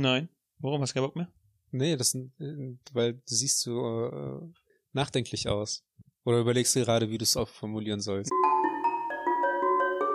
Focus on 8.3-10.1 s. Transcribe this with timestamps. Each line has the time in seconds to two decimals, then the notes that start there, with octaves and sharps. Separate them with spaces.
8.31 F#4
8.44 A5
8.64 E4
8.84 A#5
9.10 D5
9.27 F4
9.43 C#5
9.62 F#4
9.80 C#5
10.01 G#4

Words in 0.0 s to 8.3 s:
nein. Warum hast du keinen Bock mehr? Nee, das sind, weil du siehst so äh, nachdenklich aus. Oder überlegst du gerade, wie du es auch formulieren sollst?